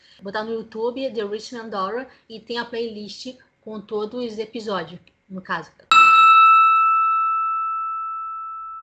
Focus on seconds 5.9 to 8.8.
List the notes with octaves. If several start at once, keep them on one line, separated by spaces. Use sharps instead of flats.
E6 E7